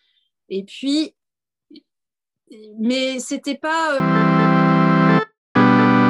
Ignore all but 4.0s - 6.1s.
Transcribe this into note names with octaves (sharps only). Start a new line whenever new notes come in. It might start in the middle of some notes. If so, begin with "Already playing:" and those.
Already playing: E3 G3 C4
A4
A4
A4
B2 G3 B3 D4 G#4
A4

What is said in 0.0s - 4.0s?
Et puis, mais c'était pas.